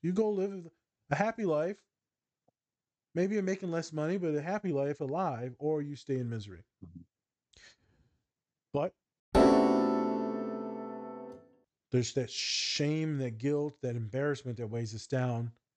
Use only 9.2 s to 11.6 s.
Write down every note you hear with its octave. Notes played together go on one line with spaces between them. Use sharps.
C3 A3 B3 C#4 D4 E4 F#4 A4